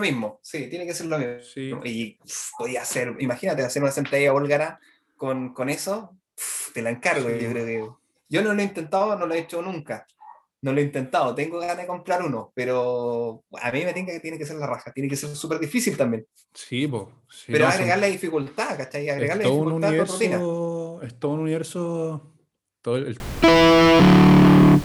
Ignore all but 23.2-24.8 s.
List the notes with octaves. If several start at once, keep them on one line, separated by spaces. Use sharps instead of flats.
E4 B4
D3 F#3